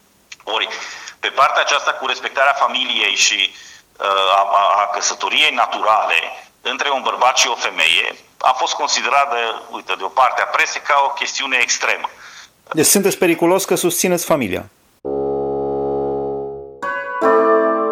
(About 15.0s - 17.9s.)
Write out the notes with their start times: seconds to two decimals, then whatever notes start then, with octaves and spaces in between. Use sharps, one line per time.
15.05 C#2
16.82 B4 C#5
17.21 A3 C4 E4 D5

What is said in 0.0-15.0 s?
Ori, pe partea aceasta cu respectarea familiei și uh, a, a căsătoriei naturale între un bărbat și o femeie a fost considerată, uite, de o parte a presei ca o chestiune extremă. Deci sunteți periculos că susțineți familia.